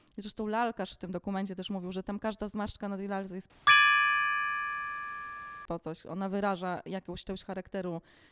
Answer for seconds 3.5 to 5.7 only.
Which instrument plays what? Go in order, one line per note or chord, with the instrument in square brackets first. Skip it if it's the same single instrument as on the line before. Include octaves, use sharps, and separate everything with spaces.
[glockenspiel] D6 G#6 A6 D7 D#7 F#7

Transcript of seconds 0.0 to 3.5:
Zresztą lalkarz w tym dokumencie też mówił, że tam każda zmarszczka na tej lalce jest